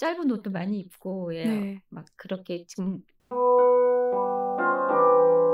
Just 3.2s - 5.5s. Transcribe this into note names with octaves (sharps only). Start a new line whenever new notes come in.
B3
F#5
G3
C#4 F4 C5 D#5
E3 D4 G4 A#5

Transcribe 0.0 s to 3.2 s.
짧은 옷도 많이 입고 예. 네. 막 그렇게 지금